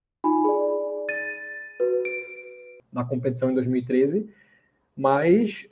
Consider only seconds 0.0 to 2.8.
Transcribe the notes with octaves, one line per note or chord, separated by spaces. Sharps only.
D#4 F4 G#5 B5
G#4 D5
A6 D#7
F#4 B4
D7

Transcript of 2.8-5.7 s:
da competição em 2013. Mas